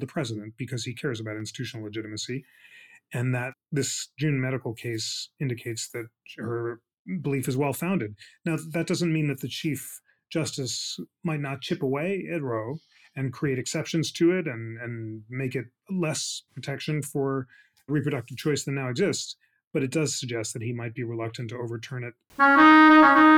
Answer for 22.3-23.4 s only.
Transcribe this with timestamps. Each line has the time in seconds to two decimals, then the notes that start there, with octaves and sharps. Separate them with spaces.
22.40 C#4
22.57 D#4
22.90 D#4
23.02 C#4
23.16 D#4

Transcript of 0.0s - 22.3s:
the president because he cares about institutional legitimacy and that this June medical case indicates that her belief is well founded. Now, that doesn't mean that the Chief Justice might not chip away at Roe and create exceptions to it and, and make it less protection for reproductive choice than now exists. But it does suggest that he might be reluctant to overturn it